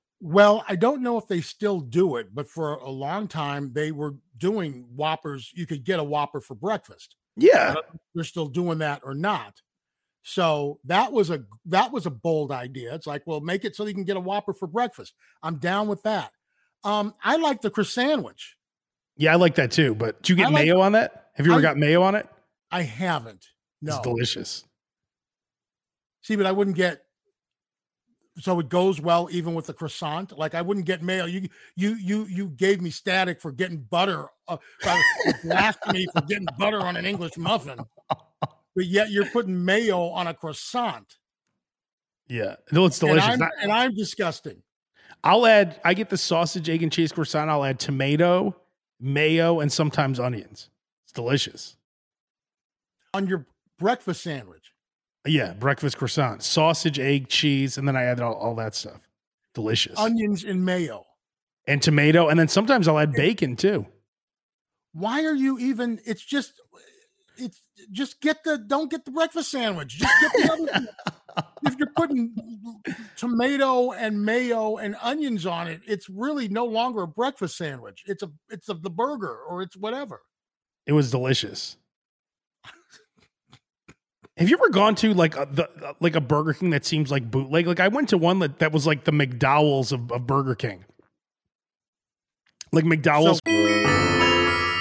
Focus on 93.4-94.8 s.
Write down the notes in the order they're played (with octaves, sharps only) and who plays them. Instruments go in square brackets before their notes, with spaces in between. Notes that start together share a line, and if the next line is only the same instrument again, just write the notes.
[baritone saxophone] G#2 [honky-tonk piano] E4 [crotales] B6 D#7 G7
[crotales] E6 A#6 C#7
[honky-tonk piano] G1 [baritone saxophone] F2 [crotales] D6 D#6 A6
[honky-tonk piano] B5 E6 G#6 [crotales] C#7 F7
[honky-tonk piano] D6 [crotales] F6 B6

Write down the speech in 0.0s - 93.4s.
Well, I don't know if they still do it, but for a long time they were doing Whoppers. You could get a Whopper for breakfast. Yeah, They're still doing that or not. So that was a that was a bold idea. It's like, well, make it so you can get a Whopper for breakfast. I'm down with that. Um, I like the croissant sandwich. yeah, I like that too. But do you get like- mayo on that? Have you ever I- got mayo on it? I haven't. No. It's delicious. See, but I wouldn't get so it goes well even with the croissant. Like I wouldn't get mayo. You you you you gave me static for getting butter. Uh, blasphemy for getting butter on an English muffin. But yet you're putting mayo on a croissant. Yeah, no, it's And delicious. I'm, and I'm disgusting. I'll add. I get the sausage, egg, and cheese croissant. I'll add tomato, mayo, and sometimes onions. It's delicious. On your breakfast sandwich. Yeah, breakfast croissant, sausage, egg, cheese, and then I added all, all that stuff. Delicious. Onions and mayo. and tomato, and then sometimes I'll add bacon too. Why are you even it's just it's just get the don't get the breakfast sandwich. Just get the other if you're putting tomato and mayo and onions on it, it's really no longer a breakfast sandwich. It's a it's a, the burger or it's whatever. It was delicious. Have you ever gone to like a, the uh, like a Burger King that seems like bootleg? Like I went to one that, that was like the McDowell's of, of Burger King. Like McDowell's